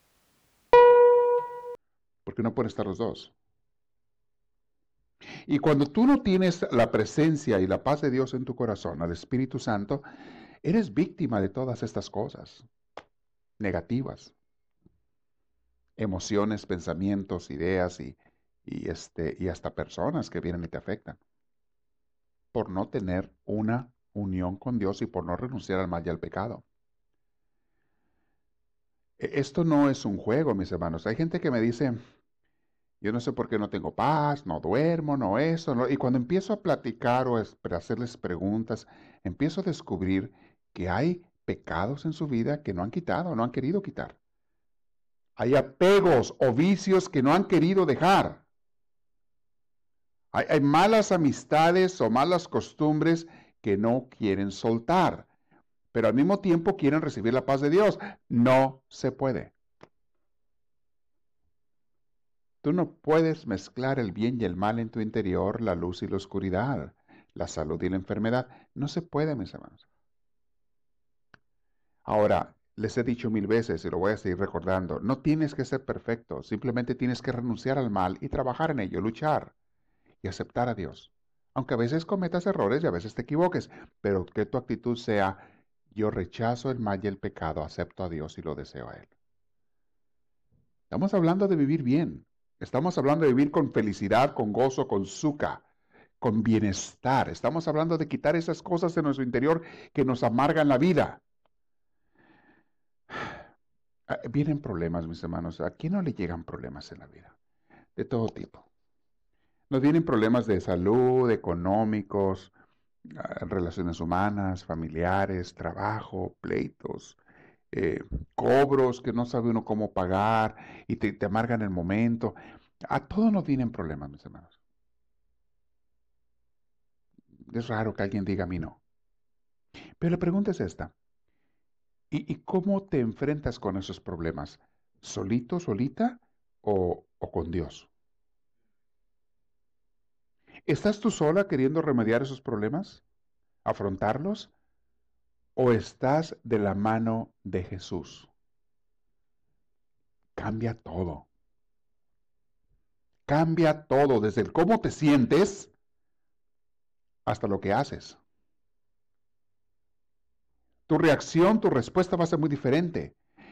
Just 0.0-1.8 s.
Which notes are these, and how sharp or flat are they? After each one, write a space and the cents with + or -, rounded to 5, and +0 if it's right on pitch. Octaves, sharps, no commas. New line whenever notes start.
B4 -30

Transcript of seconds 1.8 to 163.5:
porque no pueden estar los dos. Y cuando tú no tienes la presencia y la paz de Dios en tu corazón, al Espíritu Santo, eres víctima de todas estas cosas negativas. Emociones, pensamientos, ideas y, este, y hasta personas que vienen y te afectan. Por no tener una unión con Dios y por no renunciar al mal y al pecado. E, esto no es un juego, mis hermanos. Hay gente que me dice, yo no sé por qué no tengo paz, no duermo, no eso. Y cuando empiezo a platicar o a hacerles preguntas, empiezo a descubrir que hay pecados en su vida que no han quitado, no han querido quitar. Hay apegos o vicios que no han querido dejar. Hay, hay malas amistades o malas costumbres que no quieren soltar, pero al mismo tiempo quieren recibir la paz de Dios. No se puede. Tú no puedes mezclar el bien y el mal en tu interior, la luz y la oscuridad, la salud y la enfermedad. No se puede, mis hermanos. Ahora, les he dicho mil veces y lo voy a seguir recordando, no tienes que ser perfecto, simplemente tienes que renunciar al mal y trabajar en ello, luchar y aceptar a Dios aunque a veces cometas errores y a veces te equivoques, pero que tu actitud sea, yo rechazo el mal y el pecado, acepto a Dios y lo deseo a Él. Estamos hablando de vivir bien, estamos hablando de vivir con felicidad, con gozo, con suca, con bienestar. Estamos hablando de quitar esas cosas de nuestro interior que nos amargan la vida. Ah, vienen problemas, mis hermanos. ¿A quién no le llegan problemas en la vida? De todo tipo. Nos vienen problemas de salud, económicos, relaciones humanas, familiares, trabajo, pleitos, eh, cobros que no sabe uno cómo pagar y te, amargan el momento. A todos nos vienen problemas, mis hermanos. Es raro que alguien diga a mí no. Pero la pregunta es esta. ¿Y, cómo te enfrentas con esos problemas? ¿Solito, solita o con Dios? ¿Estás tú sola queriendo remediar esos problemas? ¿Afrontarlos? ¿O estás de la mano de Jesús? Cambia todo. Cambia todo, desde el cómo te sientes hasta lo que haces. tu reacción, tu respuesta va a ser muy diferente.